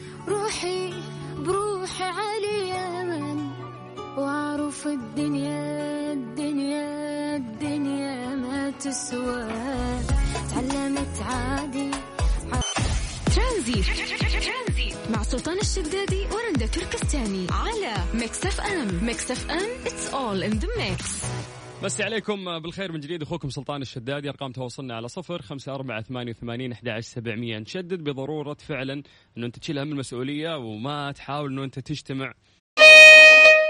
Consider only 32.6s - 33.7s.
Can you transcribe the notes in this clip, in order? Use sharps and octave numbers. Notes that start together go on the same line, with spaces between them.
D#5